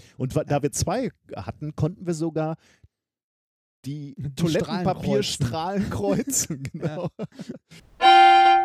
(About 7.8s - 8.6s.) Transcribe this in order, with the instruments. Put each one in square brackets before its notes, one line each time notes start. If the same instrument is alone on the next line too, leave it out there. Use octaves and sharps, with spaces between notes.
[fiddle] F4 G5